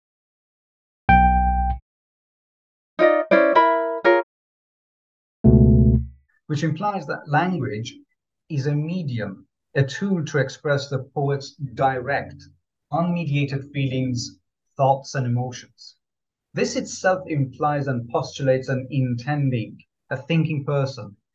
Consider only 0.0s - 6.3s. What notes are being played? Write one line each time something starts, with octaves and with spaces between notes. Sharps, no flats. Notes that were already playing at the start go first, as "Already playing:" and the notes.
B1 G5
D#4 F4 D5 D#5
C#4 E4 C5 D5
E4 A#4 E5 B5
F4 G#4 A#4 C#5
C#2 B2 A3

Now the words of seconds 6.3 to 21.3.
which implies that language is a medium, a tool to express the poet's direct, unmediated feelings thoughts, and emotions. This itself implies and postulates an intending, a thinking person